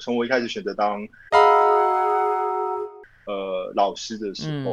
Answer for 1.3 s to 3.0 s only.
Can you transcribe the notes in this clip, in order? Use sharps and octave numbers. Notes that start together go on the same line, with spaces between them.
F#4 G#4 D#5 F5 F#5 A#5 B5 E6